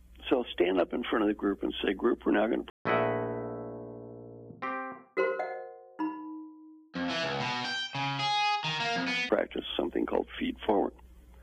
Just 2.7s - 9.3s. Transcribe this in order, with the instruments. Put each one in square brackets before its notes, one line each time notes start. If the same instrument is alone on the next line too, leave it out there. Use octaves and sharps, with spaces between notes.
[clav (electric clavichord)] A#1 A3 E4 D#5 E5 F#5
C4 G4
[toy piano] F#4 A#4 C5 C6
D#5 F#5
D#4 B5
[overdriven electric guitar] F2
E3
C#2
B2
G5
C#3
G#4
D#3
A#3
F2
B3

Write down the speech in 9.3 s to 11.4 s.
practice something called feed forward."